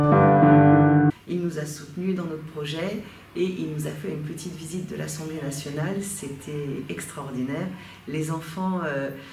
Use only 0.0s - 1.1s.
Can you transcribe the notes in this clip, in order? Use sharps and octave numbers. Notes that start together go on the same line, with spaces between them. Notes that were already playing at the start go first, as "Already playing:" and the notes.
Already playing: D3 D5
G2
D3
D#3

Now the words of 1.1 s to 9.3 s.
il nous a soutenus dans notre projet et il nous a fait une petite visite de l'Assemblée nationale. C'était extraordinaire. Les enfants, euh,